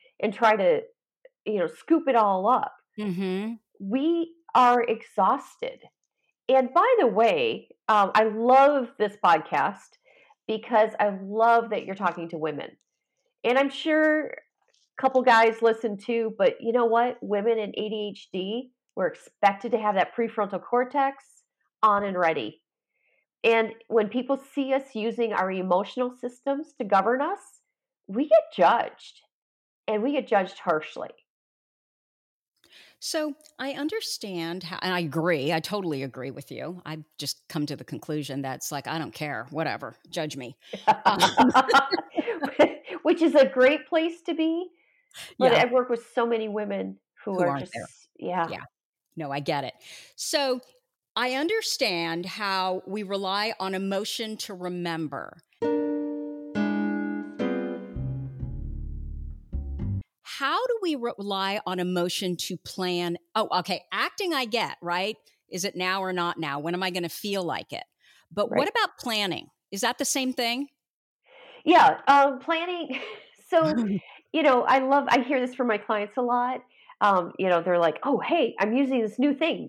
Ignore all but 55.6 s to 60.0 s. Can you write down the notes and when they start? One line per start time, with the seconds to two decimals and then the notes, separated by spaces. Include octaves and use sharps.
55.62 D4 A#4
56.55 G#3 D4 E4
57.39 G3 B3 C4 F4 G#4
57.95 C3 C#4
58.39 D1 C#3
59.53 C#2
59.79 G1 G2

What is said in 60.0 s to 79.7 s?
How do we rely on emotion to plan? Oh, okay. Acting, I get, right? Is it now or not now? When am I going to feel like it? But right. what about planning? Is that the same thing? Yeah. Um, planning. So, you know, I love, I hear this from my clients a lot um, you know, they're like, oh, hey, I'm using this new thing.